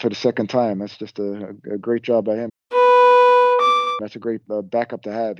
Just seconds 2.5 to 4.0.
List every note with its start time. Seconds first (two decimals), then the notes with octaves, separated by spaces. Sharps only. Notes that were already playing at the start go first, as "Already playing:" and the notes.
2.73 B4
3.61 D6